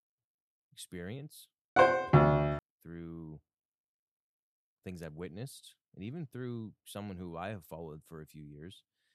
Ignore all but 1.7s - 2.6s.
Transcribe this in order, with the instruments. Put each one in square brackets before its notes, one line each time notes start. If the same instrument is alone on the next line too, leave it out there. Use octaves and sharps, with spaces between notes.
[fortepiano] C5 F#5
D2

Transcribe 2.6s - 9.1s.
through things I've witnessed, and even through someone who I have followed for a few years